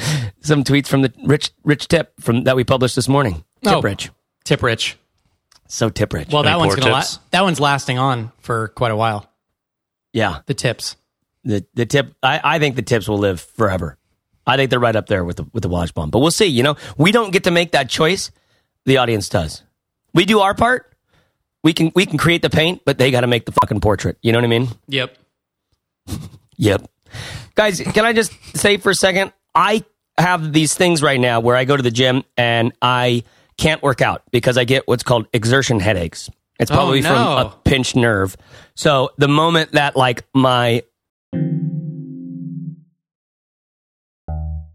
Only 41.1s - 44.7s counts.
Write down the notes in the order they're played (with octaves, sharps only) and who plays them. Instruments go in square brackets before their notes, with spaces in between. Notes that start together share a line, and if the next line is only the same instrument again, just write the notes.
[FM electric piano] D3 D#3 F3 C4
D#2